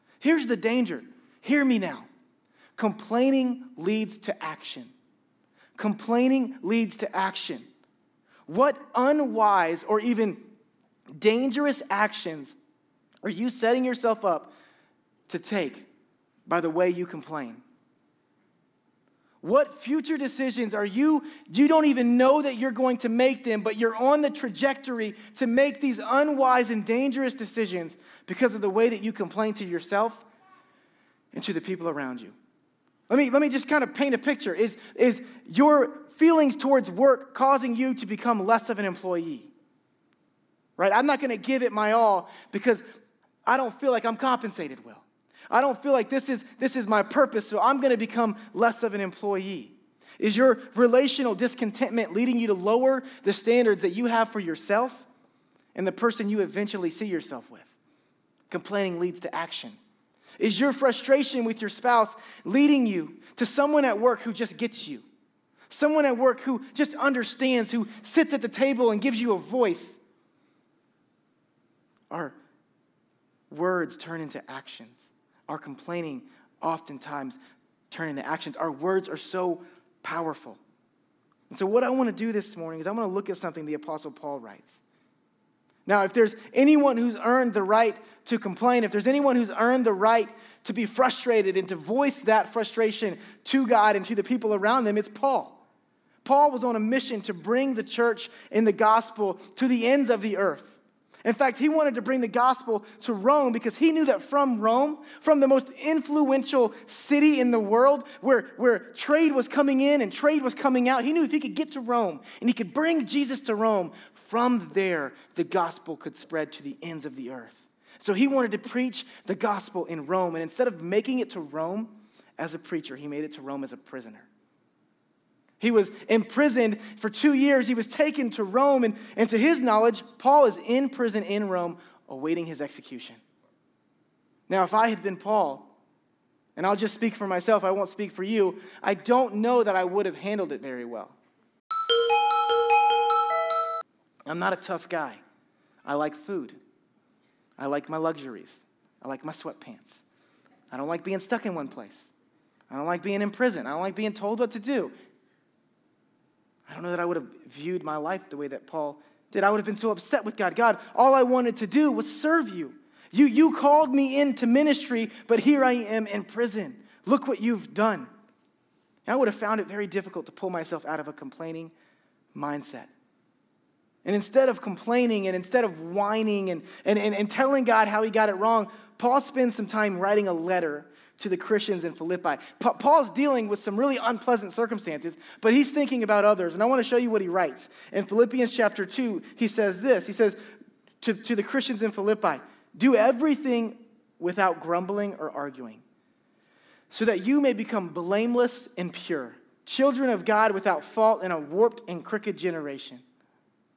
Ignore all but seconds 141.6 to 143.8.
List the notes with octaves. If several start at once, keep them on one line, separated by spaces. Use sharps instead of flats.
E6
A#4
G#5
E6
A#4
G#5
A#4
E6
E5
E6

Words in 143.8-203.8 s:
I'm not a tough guy. I like food. I like my luxuries. I like my sweatpants. I don't like being stuck in one place. I don't like being in prison. I don't like being told what to do. I don't know that I would have viewed my life the way that Paul did. I would have been so upset with God. God, all I wanted to do was serve you. You, you called me into ministry, but here I am in prison. Look what you've done. And I would have found it very difficult to pull myself out of a complaining mindset. And instead of complaining and instead of whining and, and, and, and telling God how he got it wrong, Paul spends some time writing a letter to the Christians in Philippi. Pa- Paul's dealing with some really unpleasant circumstances, but he's thinking about others. And I want to show you what he writes. In Philippians chapter 2, he says this He says to, to the Christians in Philippi, Do everything without grumbling or arguing, so that you may become blameless and pure, children of God without fault in a warped and crooked generation.